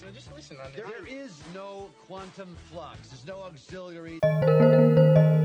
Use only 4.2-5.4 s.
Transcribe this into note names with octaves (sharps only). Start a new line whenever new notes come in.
D#3 D#5
D#3 C5
A#4
A#3 C5
A#4
A#3
D#3 C5
D#3 D#5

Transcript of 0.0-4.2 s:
Now, just listen on there. There is no quantum flux. There's no auxiliary.